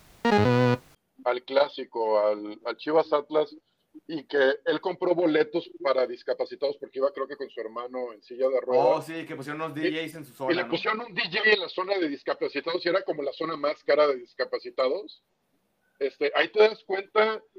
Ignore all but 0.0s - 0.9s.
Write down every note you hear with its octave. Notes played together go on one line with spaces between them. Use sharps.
A#3
G#3
G#2
B2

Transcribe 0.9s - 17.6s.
al clásico, al, al Chivas Atlas, y que él compró boletos para discapacitados porque iba creo que con su hermano en silla de Oh, ruedas? sí, que pusieron unos DJs en su y zona. le ¿no? pusieron un DJ en la zona de discapacitados y era como la zona más cara de discapacitados. Este, ahí te das cuenta,